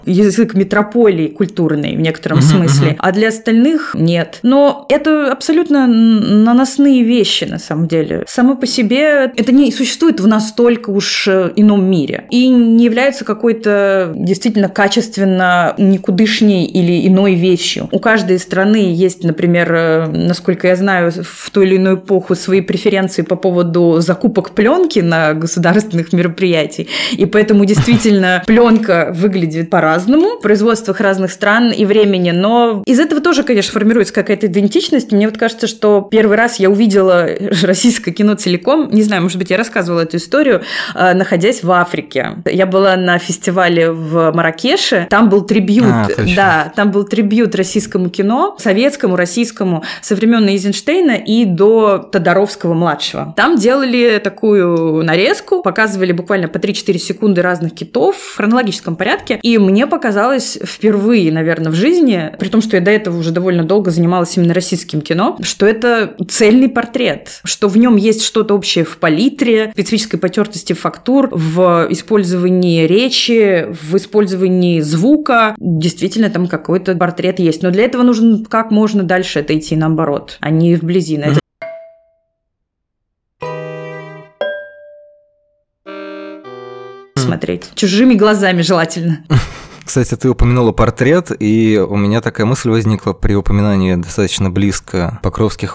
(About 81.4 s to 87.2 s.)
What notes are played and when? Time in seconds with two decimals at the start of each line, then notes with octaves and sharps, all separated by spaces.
81.62 E5
83.42 D#3 G4 G#4 B4 D#5 B5
84.41 D5
85.87 G3 D#4
86.44 B2 G4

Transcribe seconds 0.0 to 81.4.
Язык метрополии культурный в некотором uh-huh, смысле. Uh-huh. А для остальных нет. Но это абсолютно наносные вещи на самом деле. Само по себе это не существует в настолько уж э, ином мире. И не не являются какой-то действительно качественно никудышней или иной вещью. У каждой страны есть, например, э, насколько я знаю, в ту или иную эпоху свои преференции по поводу закупок пленки на государственных мероприятий. И поэтому действительно пленка выглядит по-разному в производствах разных стран и времени. Но из этого тоже, конечно, формируется какая-то идентичность. Мне вот кажется, что первый раз я увидела российское кино целиком. Не знаю, может быть, я рассказывала эту историю, э, находясь в Африке. Я была на фестивале в Маракеше. Там был трибют. А, точно. да, там был трибют российскому кино, советскому, российскому, со времен Эйзенштейна и до Тодоровского-младшего. Там делали такую нарезку, показывали буквально по 3-4 секунды разных китов в хронологическом порядке. И мне показалось впервые, наверное, в жизни, при том, что я до этого уже довольно долго занималась именно российским кино, что это цельный портрет, что в нем есть что-то общее в палитре, специфической потертости фактур, в использовании речи, в использовании звука. Действительно, там какой-то портрет есть. Но для этого нужно как можно дальше это идти наоборот, а не вблизи на это